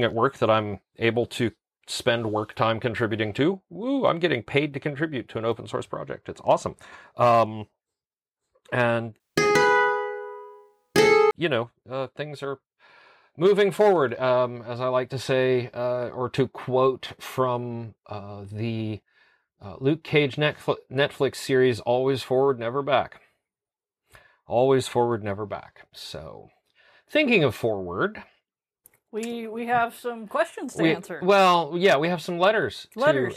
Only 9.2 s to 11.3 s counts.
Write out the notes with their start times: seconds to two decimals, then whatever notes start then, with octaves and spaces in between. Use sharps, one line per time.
9.37 G#4
9.55 B4
10.96 G#4 A4